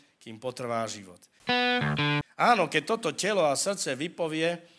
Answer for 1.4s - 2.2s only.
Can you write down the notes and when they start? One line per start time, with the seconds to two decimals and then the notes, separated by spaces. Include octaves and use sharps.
1.49 B3
1.81 D2
1.99 D3